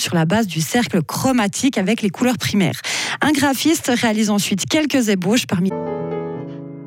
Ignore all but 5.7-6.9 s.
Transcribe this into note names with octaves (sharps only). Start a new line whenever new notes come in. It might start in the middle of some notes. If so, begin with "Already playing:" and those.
Already playing: F#2 E3 B3 A4 D5
G#4
E3
G#4
C#3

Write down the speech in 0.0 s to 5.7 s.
sur la base du cercle chromatique avec les couleurs primaires. Un graphiste réalise ensuite quelques ébauches parmi